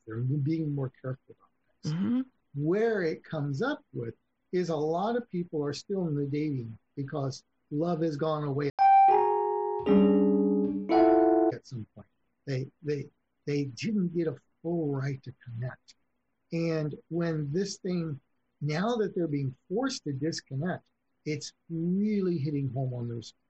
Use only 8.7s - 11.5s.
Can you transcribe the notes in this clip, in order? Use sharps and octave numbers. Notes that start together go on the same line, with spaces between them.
G5
F#4 G#4 G#5 A#5
G3 C#4 D4 G#4
E4 F4 A4 E5 F#5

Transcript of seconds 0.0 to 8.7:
They're being more careful about things. Mm-hmm. Where it comes up with is a lot of people are still in the dating because love has gone away